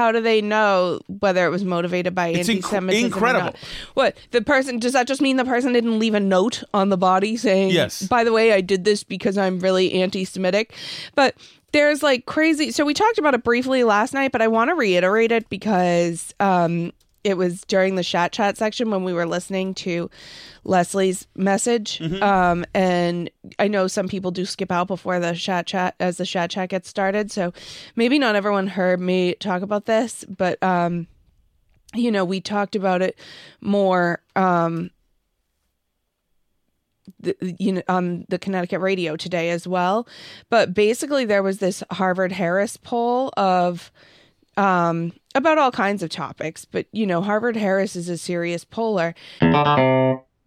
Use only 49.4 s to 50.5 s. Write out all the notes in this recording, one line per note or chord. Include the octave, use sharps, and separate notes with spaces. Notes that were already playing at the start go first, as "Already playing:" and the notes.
E2
D3
D3
C3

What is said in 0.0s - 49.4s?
how do they know whether it was motivated by It's anti-Semitism? or incredible. not? What the person does that just mean the person didn't leave a note on the body saying, Yes. By the way, I did this because I'm really anti-Semitic." But there's like crazy. So we talked about it briefly last night, but I want to reiterate it because um, it was during the chat chat section when we were listening to Leslie's message. Mm-hmm. Um, and I know some people do skip out before the chat chat as the chat chat gets started. So maybe not everyone heard me talk about this, but um, you know, we talked about it more um the, you know on the Connecticut radio today as well. But basically there was this Harvard Harris poll of um about all kinds of topics, but you know, Harvard Harris is a serious poller